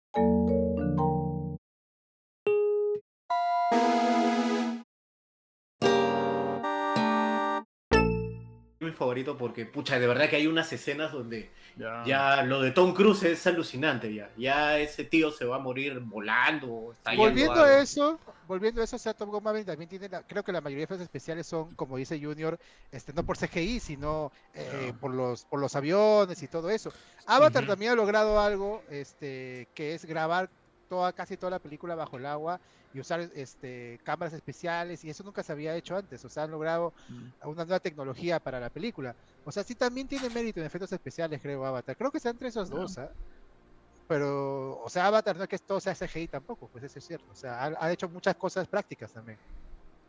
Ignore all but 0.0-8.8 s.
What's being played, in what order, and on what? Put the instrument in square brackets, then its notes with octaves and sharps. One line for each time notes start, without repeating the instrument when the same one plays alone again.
[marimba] E2 F#3 A#3 A4 D5 G#5
A#4 C#5
D3 F3 D4
A#4 G5 A#5 C6
[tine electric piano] G#4
[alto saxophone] F5 [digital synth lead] B5
[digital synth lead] A#3 [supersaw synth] B3 E4 G#4
[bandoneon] G2 C#3 [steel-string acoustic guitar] A#3 G4 A#4
[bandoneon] D4 G4 A#5
[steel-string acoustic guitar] A3
[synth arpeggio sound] A#1 A4 E7